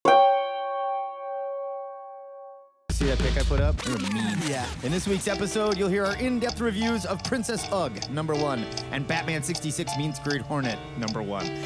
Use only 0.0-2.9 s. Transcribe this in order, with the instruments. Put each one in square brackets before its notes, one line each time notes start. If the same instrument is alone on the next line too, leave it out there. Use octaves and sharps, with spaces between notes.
[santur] C#5 G5